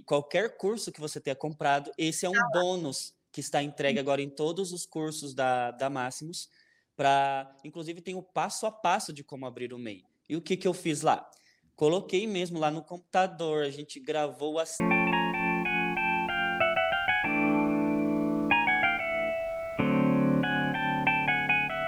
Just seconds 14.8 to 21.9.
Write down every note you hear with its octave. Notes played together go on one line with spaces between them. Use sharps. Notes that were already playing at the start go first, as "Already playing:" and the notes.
Already playing: F3 A3 C#4
G5 A5
A5
G#5 A#5
G5 A5
F#5 G#5
G5 A5
F5 G5
E5 F#5
E5 F#5
F5 G5
F#5 G#5
E3 A3 D4 G5 A5
G#5 A#5
F#5 G#5
F5 G5
E5 F#5
D3 F#3 A3 C4
F#5 G#5
G5 A5
G5 A5
F#5 G#5
F#5 G#5
E5 F#5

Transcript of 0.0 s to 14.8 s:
qualquer curso que você tenha comprado, esse é um bônus que está entregue agora em todos os cursos da, da Máximos, para, inclusive tem o passo a passo de como abrir o MEI. E o que, que eu fiz lá? Coloquei mesmo lá no computador, a gente gravou as